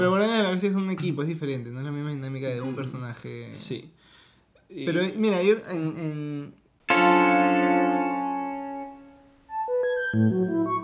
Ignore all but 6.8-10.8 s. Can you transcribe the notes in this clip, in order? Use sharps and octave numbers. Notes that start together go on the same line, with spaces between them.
F3 F#3 C#4 D4 F4 A4
A5
B4
G#6
G6
A2
F#3
E4
C#6